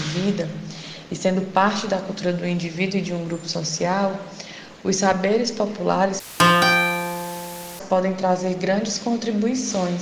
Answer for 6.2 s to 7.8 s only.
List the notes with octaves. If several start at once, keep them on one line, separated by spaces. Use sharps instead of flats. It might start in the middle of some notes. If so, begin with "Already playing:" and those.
F3
G5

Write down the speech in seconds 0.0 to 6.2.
vida, e sendo parte da cultura do indivíduo e de um grupo social, os saberes populares